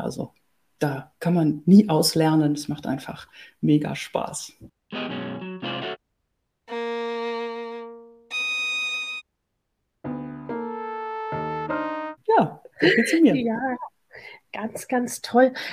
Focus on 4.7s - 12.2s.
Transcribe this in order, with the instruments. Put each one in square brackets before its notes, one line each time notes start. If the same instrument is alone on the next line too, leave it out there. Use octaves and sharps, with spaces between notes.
[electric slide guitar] G#3 B3 G4 D#5
F#2 B2 F#3 G#3 C#4
F#3
C3 G#3 F4 C5 D5
F#4 A4 C#5 E5 F#5
[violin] A#3
D#6
[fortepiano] D2 B3
[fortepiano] A#3 [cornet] A4
[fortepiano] D#2
[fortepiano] D4 C5 F6 [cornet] D#4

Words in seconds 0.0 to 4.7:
Also da kann man nie auslernen. Es macht einfach mega Spaß.